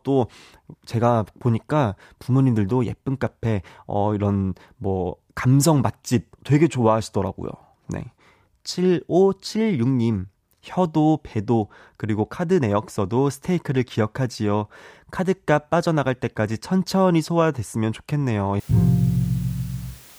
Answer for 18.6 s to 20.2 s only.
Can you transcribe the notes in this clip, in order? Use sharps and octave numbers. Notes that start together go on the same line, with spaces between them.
B1 A2 C3 F3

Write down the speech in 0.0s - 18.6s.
또, 제가 보니까 부모님들도 예쁜 카페, 어, 이런, 뭐, 감성 맛집 되게 좋아하시더라고요. 네. 7576님, 혀도, 배도, 그리고 카드 내역서도 스테이크를 기억하지요. 카드값 빠져나갈 때까지 천천히 소화됐으면 좋겠네요.